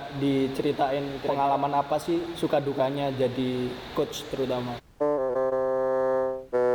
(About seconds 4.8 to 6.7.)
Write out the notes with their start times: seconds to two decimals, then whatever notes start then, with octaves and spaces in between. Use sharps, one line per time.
5.00 D3
5.18 C3
5.30 B2
5.35 C3
5.52 C3
6.53 B2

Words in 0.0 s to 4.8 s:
diceritain pengalaman apa sih suka dukanya jadi coach terutama?